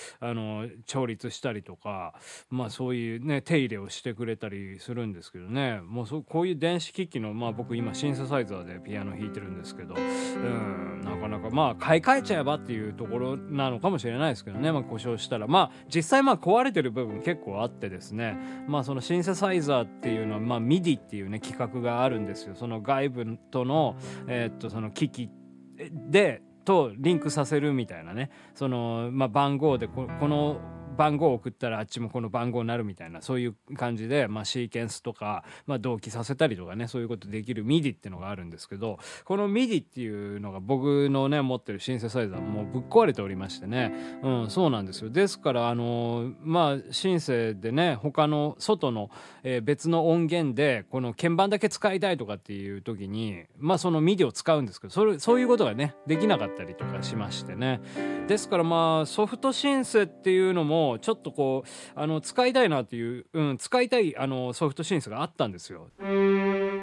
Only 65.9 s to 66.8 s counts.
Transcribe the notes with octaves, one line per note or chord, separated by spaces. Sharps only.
G3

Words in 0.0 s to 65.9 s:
あの、調律したりとか、まあそういうね、手入れをしてくれたりするんですけどね、もうそこういう電子機器の、まあ僕今シンセサイザーでピアノ弾いてるんですけど、うん、なかなかまあ買い替えちゃえばっていうところなのかもしれないですけどね、まあ故障したら。まあ実際まあ壊れてる部分結構あってですね、まあそのシンセサイザーっていうのは、まあ MIDI っていうね、企画があるんですよ。その外部との、えーっと、その機器ってで、とリンクさせるみたいなね。その、まあ番号でこ、この、番号を送ったらあっちもこの番号になるみたいな、そういう感じで、まあシーケンスとか、まあ同期させたりとかね、そういうことできる MIDI っていうのがあるんですけど、この MIDI っていうのが僕のね、持ってるシンセサイザーもうぶっ壊れておりましてね、うん、そうなんですよ。ですから、あのまあシンセでね、他の外の、えー別の音源で、この鍵盤だけ使いたいとかっていう時に、まあその MIDI を使うんですけど、それ、そういうことがね、できなかったりとかしましてね。ですからまあソフトシンセっていうのも、ちょっとこう、あの、使いたいなっていう、うん、使いたい、あの、ソフトシンセがあったんですよ。